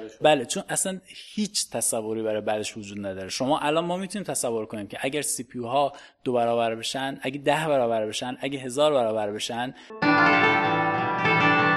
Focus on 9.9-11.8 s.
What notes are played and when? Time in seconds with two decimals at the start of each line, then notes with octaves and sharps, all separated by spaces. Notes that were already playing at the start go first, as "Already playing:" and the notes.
Already playing: A3
10.02 A2 E3 G3 D4
10.18 F4
10.26 A4
10.32 A2 G3 G4
10.43 A4
10.63 A2 E3 G3
10.94 B2 G3
11.18 G4
11.24 A2 E3 G3 A4
11.40 D4
11.55 C3 E3 A3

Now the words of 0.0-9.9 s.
بله چون اصلا هیچ تصوری برای بعدش وجود نداره. شما الان ما می‌تونیم تصور کنیم که اگر CPU ها دو برابر بشن اگه ده برابر بشن اگه هزار برابر بشن